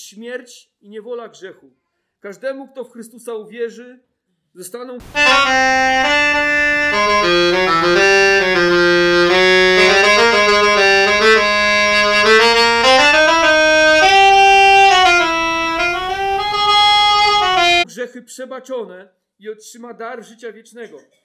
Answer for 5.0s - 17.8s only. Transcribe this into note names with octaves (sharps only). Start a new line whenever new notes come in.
D4
C4
C#4
C4
D4
D4
G#3
G#3
F3
F#3
E3
F3
G3
F#3
F3
F3
F#3
G#3
G3
G#3
A#3
G#3
G#3
G#3
G3
G#3
A3
G#3
A3
A#3
A#3
C4
D4
D#4
E4
D#4
G4
G4
F#4
F4
E4
F4
F#4
G4
G#4
G#4
G#4
G#4
F#4
F4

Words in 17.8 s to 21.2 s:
grzechy przebaczone i otrzyma dar życia wiecznego.